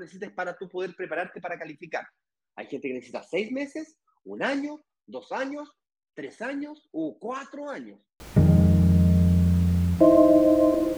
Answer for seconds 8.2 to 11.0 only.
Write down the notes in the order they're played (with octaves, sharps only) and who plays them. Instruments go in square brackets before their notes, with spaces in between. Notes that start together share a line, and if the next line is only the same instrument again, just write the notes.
[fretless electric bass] F2 D#3 G#3
[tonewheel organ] D#4 E4 C5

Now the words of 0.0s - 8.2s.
necesites para tú poder prepararte para calificar. Hay gente que necesita seis meses, un año, dos años, tres años o cuatro años.